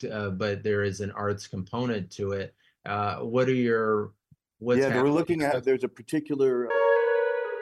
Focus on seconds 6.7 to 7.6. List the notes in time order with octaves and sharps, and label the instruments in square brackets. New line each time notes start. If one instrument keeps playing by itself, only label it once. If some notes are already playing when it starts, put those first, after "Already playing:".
Already playing: [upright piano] A#4 [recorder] C#5
[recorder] B4
G#4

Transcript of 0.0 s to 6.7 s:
uh, but there is an arts component to it. Uh, what are your what's yeah, we're looking at, there's a particular